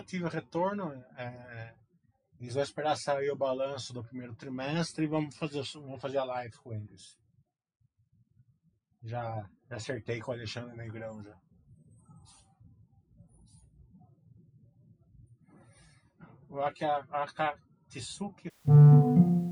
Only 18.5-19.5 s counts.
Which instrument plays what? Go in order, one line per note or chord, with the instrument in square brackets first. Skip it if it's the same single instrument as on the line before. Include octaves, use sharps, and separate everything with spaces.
[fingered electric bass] B2 [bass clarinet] D3
[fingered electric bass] B3
F3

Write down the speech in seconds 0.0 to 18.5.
tive retorno, é, eles vão esperar sair o balanço do primeiro trimestre e vamos fazer, vamos fazer a live com eles. Já, já acertei com o Alexandre Negrão já. O Akatsuki